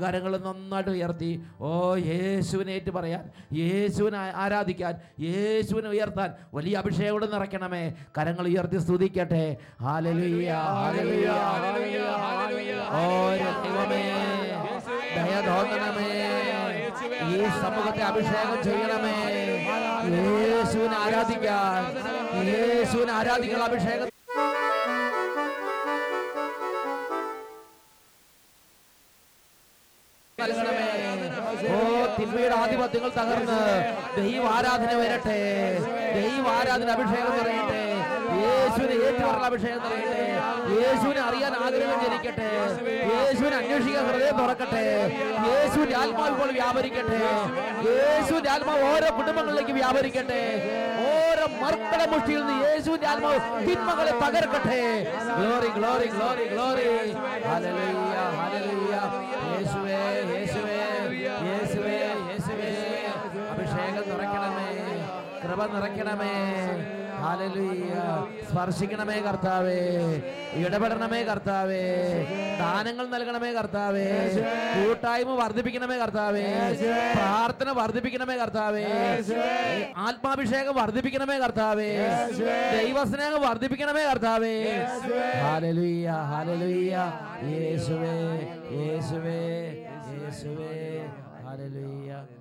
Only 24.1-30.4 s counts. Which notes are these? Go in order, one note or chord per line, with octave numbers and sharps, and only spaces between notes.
B4
D4 A4 C#5
B4 D5
A4
C#5 E5
B3 B4 D5
F#4 A4 B4
D4 D5
C#5
G4 B4
A4 C#5
D4 B4 D5
F#4 A4
D4 A4 C#5
B4
F#4 A4 B4
A4 C#5
C#4 B4
E4 G4 A4